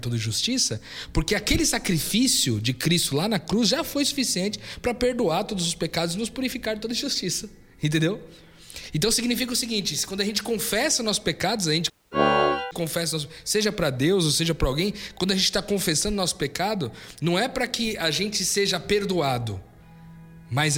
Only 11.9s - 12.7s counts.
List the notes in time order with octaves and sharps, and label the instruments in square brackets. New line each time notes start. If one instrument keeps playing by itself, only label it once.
[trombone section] D2 [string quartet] B4 G5 F6 [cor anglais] C#5